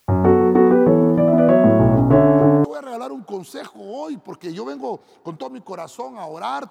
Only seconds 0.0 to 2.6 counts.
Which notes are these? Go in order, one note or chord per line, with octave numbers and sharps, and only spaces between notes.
F#2
B3 F#4 A4
F#3
B3 F#4 A4
B3 G4 B4
E3 A4 C#5
B3
E3 D5
E5
B3
B4 D5
F#3 C#5 E5
A2
B1
C#4
D3 C#5 E5
C#4
D3